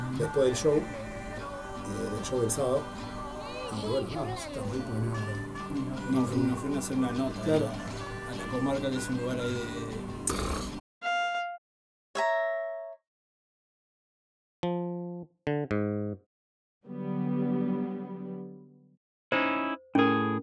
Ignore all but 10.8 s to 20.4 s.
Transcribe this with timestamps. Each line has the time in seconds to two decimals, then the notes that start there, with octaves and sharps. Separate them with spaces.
11.03 F5
12.15 C#5 E5 A#5
14.63 F3
15.47 D3
15.71 G#2
16.85 D3 F#3 G3 B3
19.32 C#4 D#4 E4 C5
19.95 A2 C#4 G#4 A#4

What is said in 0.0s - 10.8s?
después del show, eh, del show del sábado. Y bueno, no, no- No, fuimos, fuimos a hacer una nota Claro. a, a la comarca, que es un lugar ahí de.